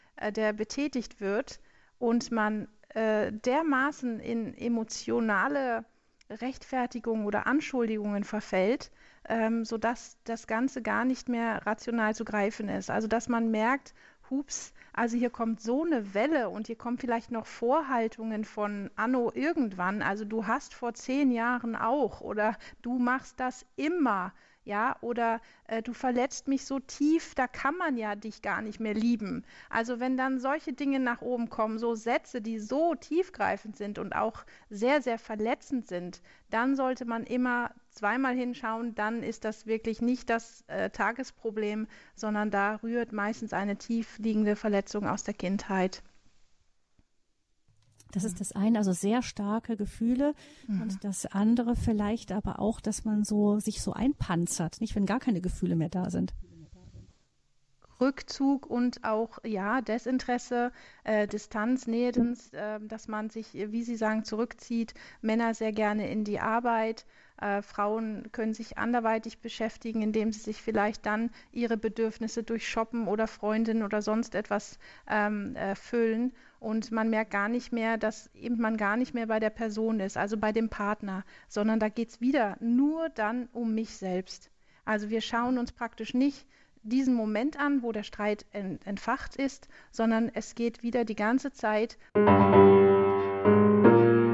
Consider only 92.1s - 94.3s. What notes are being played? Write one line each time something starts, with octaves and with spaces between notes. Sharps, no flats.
G#3
G2 G3
G2 G3
G2 G3
G#2 G#3
A#2 A#3